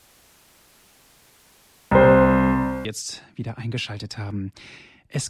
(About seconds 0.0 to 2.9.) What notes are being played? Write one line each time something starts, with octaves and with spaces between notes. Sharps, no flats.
C2 C5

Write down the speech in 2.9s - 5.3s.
jetzt wieder eingeschaltet haben. Es